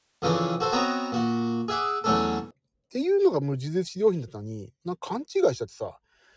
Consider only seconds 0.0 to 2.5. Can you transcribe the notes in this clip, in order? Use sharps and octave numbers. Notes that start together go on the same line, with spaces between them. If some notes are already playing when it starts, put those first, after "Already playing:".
F2 C#3 E3 C#4 D4
F#4 A4 C5
B3 C4 F#4 C#5 D#5 A#5
A#2 F#4
G#4 E5 F#5 D6
E2 F#3 A3 C#4 D4 A4